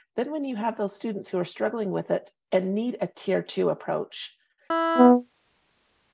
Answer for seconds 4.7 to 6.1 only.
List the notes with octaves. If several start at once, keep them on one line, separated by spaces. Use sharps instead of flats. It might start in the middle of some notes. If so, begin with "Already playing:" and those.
Already playing: E4
B3